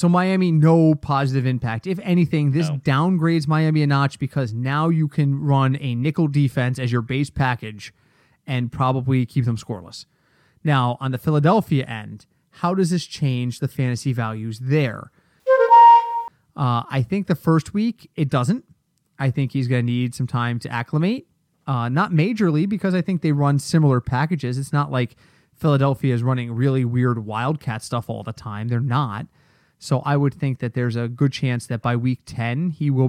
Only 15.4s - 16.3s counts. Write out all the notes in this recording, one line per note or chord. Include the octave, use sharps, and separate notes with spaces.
C5
A#4
A#5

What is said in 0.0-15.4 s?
So Miami, no positive impact. If anything, this No. downgrades Miami a notch because now you can run a nickel defense as your base package, and probably keep them scoreless. Now, on the Philadelphia end, how does this change the fantasy values there?